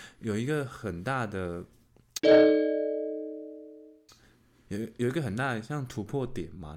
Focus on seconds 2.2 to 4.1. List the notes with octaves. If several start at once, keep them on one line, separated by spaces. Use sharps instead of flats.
D#4 A4 D5 D#5